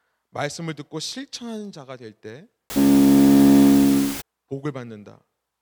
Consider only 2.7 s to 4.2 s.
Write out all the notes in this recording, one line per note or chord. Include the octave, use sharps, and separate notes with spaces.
C#2